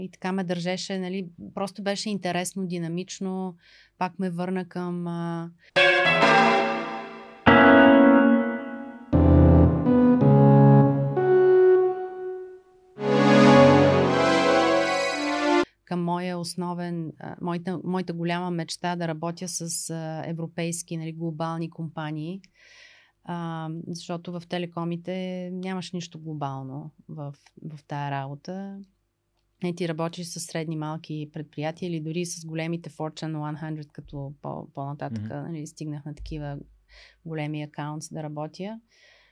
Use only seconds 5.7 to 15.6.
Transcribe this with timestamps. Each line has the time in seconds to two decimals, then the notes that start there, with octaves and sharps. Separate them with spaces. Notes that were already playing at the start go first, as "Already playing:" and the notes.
5.76 F4 C5 C#5
6.05 E2 E5
6.22 A3 E4 G4
7.47 A#3 B3 C#4 E4
9.13 E2 C3 D4
9.86 B3
10.21 C#3 G#3
11.17 F#4
12.95 C#3 G#3 B3 D4 G#4 C#5
13.48 F#2
14.01 E4 B4 C5 E5 G5 C6
14.35 C#5 F#5
14.68 B6 C#7 D#7
15.10 D4 F4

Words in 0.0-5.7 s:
И така ме държеше, нали, просто беше интересно, динамично. Пак ме върна към, а,